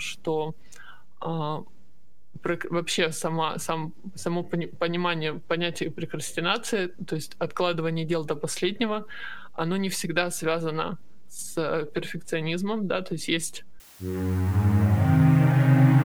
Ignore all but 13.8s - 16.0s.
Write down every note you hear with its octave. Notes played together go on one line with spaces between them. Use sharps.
F#2
G#2
C3 D#3
C#3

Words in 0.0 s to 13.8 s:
что а, про, вообще сама, сам, само понимание понятия прокрастинации, то есть откладывание дел до последнего, оно не всегда связано с перфекционизмом, да, то есть есть